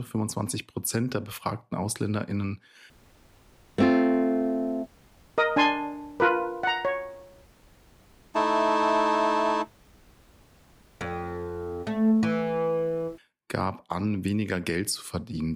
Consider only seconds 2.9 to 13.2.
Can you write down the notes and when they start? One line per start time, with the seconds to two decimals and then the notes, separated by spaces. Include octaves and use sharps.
3.78 A3 C4 F4
5.38 A#4 D#5 D#6
5.56 D4 G#5 A5 C6
6.20 F4 A#4 B4
6.63 F#5 A#5
6.85 C#5
8.35 A3 D#4 E4 A5
11.01 F2
11.87 A3
12.23 E3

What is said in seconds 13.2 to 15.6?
gab an, weniger Geld zu verdienen.